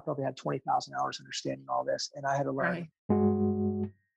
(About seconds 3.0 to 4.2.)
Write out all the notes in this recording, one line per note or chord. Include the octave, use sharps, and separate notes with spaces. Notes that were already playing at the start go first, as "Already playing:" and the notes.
G2 G#3 F#4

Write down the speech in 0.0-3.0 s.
I probably had twenty thousand hours understanding all this, and I had to learn right.